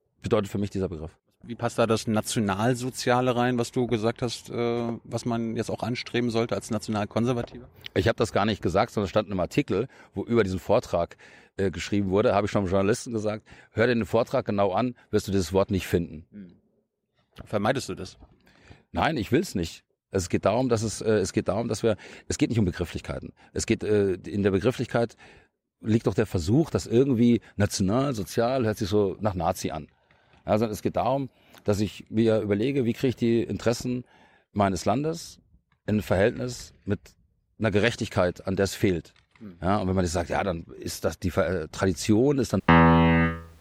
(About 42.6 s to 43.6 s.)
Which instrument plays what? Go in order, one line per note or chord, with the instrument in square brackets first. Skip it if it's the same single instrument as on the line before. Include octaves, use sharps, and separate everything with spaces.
[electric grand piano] E2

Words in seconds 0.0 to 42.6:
bedeutet für mich dieser Begriff. Wie passt da das Nationalsoziale rein, was du gesagt hast, äh, was man jetzt auch anstreben sollte als Nationalkonservativer? Ich habe das gar nicht gesagt, sondern es stand in einem Artikel, wo über diesen Vortrag äh, geschrieben wurde, habe ich schon Journalisten gesagt, hör dir den Vortrag genau an, wirst du dieses Wort nicht finden. Vermeidest du das? Nein, ich will's nicht. Es geht darum, dass es, äh, es geht darum, dass wir, es geht nicht um Begrifflichkeiten. Es geht äh, in der Begrifflichkeit liegt doch der Versuch, dass irgendwie national, sozial hört sich so nach Nazi an. Also es geht darum, dass ich mir überlege, wie kriege ich die Interessen meines Landes in Verhältnis mit einer Gerechtigkeit, an der es fehlt. Ja, und wenn man jetzt sagt, ja, dann ist das die äh, Tradition ist dann